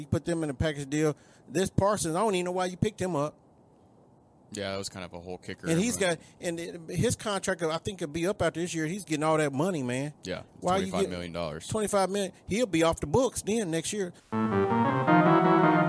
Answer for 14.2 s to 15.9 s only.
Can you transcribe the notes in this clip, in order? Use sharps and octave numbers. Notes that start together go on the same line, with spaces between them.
A2
G2
A#2
C#3
C3
D#3 F3
E3 F#3
E3 F#3
F#3
D#3 F3
F3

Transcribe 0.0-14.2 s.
You put them in a package deal. This Parsons, I don't even know why you picked him up. yeah, that was kind of a whole kicker. And he's got and his contract, I think, could be up after this year. He's getting all that money, man. yeah, Why twenty you million dollars. Twenty five million. He'll be off the books then next year.